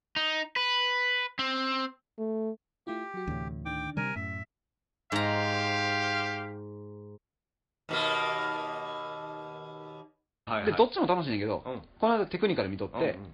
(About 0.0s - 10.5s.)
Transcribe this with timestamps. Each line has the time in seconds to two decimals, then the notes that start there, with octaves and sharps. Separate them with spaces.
0.16 D#4
0.56 B4
1.39 C4
2.18 A3
2.87 A3 E4 F4 G4
3.14 F#3 F#4
3.27 D2 A2 C3 E3
3.66 D3 D#3 D4 G5 D6
3.97 C3 G3 A#4 G#5
4.16 F#2 A2 E5
5.12 G#2 G4 C5 F5 A#5
7.89 D#2 B2 A#3